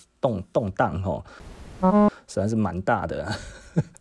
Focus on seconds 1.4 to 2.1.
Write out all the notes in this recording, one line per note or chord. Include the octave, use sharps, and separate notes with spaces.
F#3
G#3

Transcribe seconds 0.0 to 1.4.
动动荡哈，